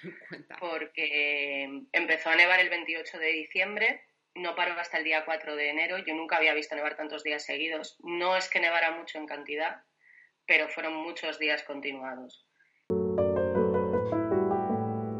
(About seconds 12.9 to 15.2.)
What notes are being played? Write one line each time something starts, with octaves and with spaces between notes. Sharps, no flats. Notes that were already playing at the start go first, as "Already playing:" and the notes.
Already playing: F#2 F#3 A3
F#2 D5
C5
F#3 A3 B4
B4
A2 B4
E4
G3 F#4
G4
A2